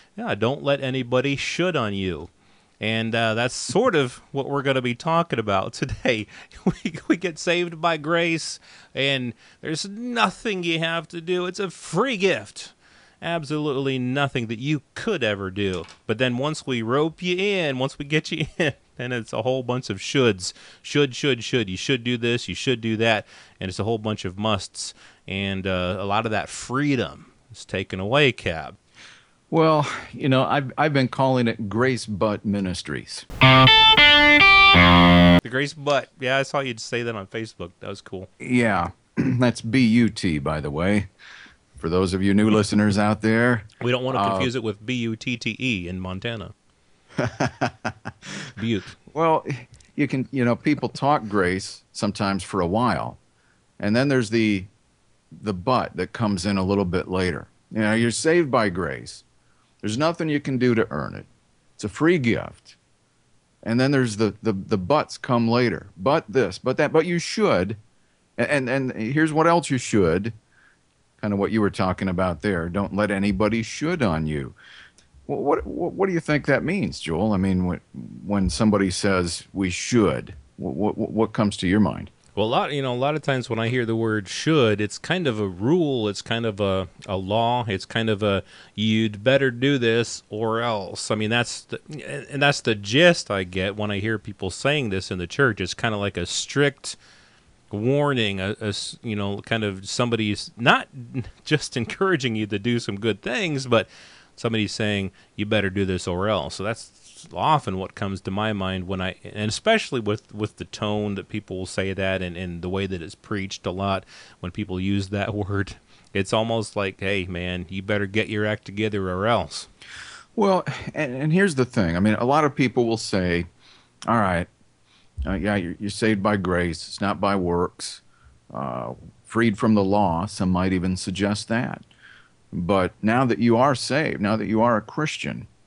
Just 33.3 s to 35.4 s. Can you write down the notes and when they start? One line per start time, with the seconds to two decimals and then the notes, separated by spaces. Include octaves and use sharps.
33.43 C3
33.68 A4
33.98 D4
34.41 G4
34.74 F2